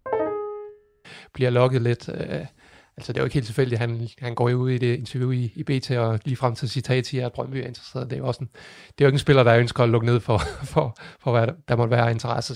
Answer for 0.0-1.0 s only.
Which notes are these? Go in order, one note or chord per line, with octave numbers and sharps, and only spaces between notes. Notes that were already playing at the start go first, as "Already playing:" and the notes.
C5
A4
D#4
G#4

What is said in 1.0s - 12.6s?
bliver lukket lidt. Øh, Altså det er jo ikke helt tilfældigt, han, han går jo ud i det interview i, i BT og lige frem til citat siger, at Brøndby er interesseret. Det er jo også en, det er jo ikke en spiller, der ønsker at lukke ned for, for, for hvad der måtte være interesse.